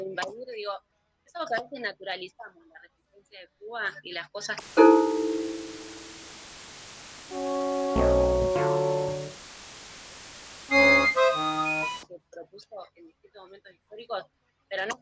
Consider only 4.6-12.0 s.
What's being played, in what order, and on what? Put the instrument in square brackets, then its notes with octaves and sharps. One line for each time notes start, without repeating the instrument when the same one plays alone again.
[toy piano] D#4 E4 G4 A4 A#4 C5
[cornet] C#4 [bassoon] F#4
[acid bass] B1 [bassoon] F#3 [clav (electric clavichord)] A3 C4 D#5
[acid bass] D3 [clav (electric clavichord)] F4 C#5 [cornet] A4
[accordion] D2 C#4 D#6 [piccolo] C7
[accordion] C5 E5 [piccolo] D#6
[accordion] D#3
[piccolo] D#7
[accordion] B5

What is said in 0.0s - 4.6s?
de invadir. Digo, es lo que a veces naturalizamos, la resistencia de Cuba y las cosas